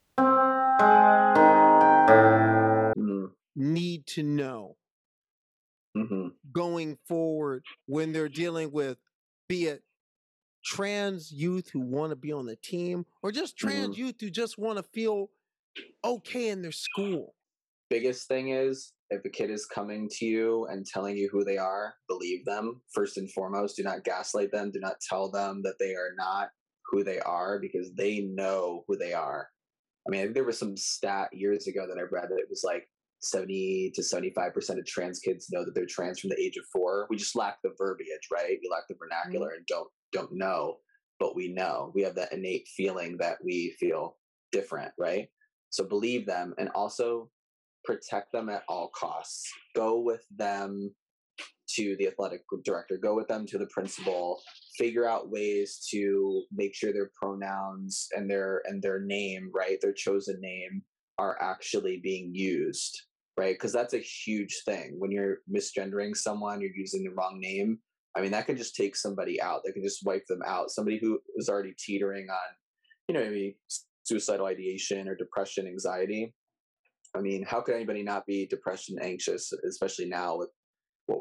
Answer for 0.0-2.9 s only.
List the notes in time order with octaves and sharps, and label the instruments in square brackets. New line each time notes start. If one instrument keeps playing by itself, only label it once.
[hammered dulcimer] C4
G#3
D#3
G5
A2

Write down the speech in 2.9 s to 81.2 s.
mm-hmm. need to know mm-hmm. going forward when they're dealing with be it trans youth who want to be on the team or just trans mm-hmm. youth who just want to feel okay in their school biggest thing is if a kid is coming to you and telling you who they are, believe them first and foremost. Do not gaslight them. Do not tell them that they are not who they are because they know who they are. I mean, I think there was some stat years ago that I read that it was like 70 to 75% of trans kids know that they're trans from the age of four. We just lack the verbiage, right? We lack the vernacular mm-hmm. and don't don't know, but we know. We have that innate feeling that we feel different, right? So believe them and also protect them at all costs. Go with them to the athletic director, go with them to the principal, figure out ways to make sure their pronouns and their and their name, right, their chosen name are actually being used, right? Because that's a huge thing. When you're misgendering someone, you're using the wrong name. I mean, that can just take somebody out. That can just wipe them out. Somebody who was already teetering on, you know, maybe suicidal ideation or depression, anxiety I mean, how could anybody not be depressed and anxious, especially now with what